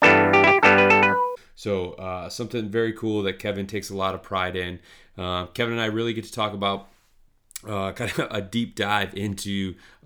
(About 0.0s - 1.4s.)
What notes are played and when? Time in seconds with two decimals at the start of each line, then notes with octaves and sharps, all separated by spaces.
0.02 G2 E3 B3 D4 A4
0.33 G4
0.44 E4
0.47 G4
0.63 G2 G3 B3 A4
0.78 B4
0.90 A4
1.03 B4